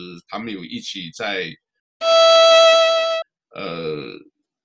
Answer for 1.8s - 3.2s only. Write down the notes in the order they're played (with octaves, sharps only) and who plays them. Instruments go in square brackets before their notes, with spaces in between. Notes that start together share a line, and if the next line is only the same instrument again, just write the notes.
[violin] E5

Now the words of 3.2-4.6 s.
呃，